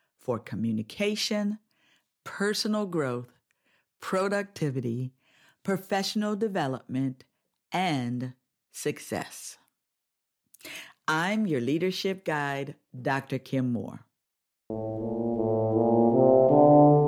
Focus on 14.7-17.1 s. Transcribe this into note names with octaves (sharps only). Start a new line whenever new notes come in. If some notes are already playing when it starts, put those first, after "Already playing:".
Already playing: A2
A#2
A2
A#2
C3
D3